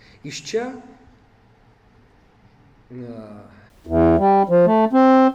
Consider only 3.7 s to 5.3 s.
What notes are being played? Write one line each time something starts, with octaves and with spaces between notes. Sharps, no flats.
E2
G3
F3
A3
C4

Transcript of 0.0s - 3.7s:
Iš čia na,